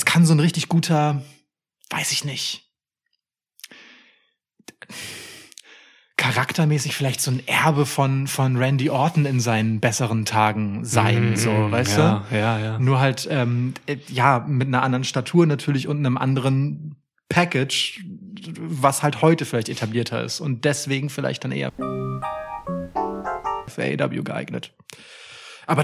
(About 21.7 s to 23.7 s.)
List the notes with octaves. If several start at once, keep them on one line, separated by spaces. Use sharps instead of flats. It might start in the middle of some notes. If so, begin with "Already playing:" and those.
C3 G3 D#5 D6
D#5 G5 G#5 A#5 D6 D#6
F2 C#5
G3 D4 E4 F#4 G4 A4
F#4 G#4 A4 C5 E5 F5
G4 A4 D5 A#5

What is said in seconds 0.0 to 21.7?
kann so ein richtig guter, weiß ich nicht. Charaktermäßig vielleicht so ein Erbe von, von Randy Orton in seinen besseren Tagen sein, Mhm, so, weißt ja, du? Ja, ja. Nur halt, ähm, äh, ja, mit einer anderen Statur natürlich und einem anderen Package, was halt heute vielleicht etablierter ist und deswegen vielleicht dann eher